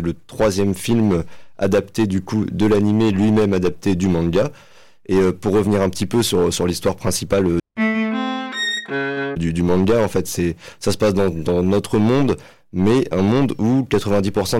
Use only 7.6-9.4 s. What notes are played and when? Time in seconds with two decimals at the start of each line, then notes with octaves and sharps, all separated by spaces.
7.77 A3
8.12 C4
8.54 A#6
8.89 C#3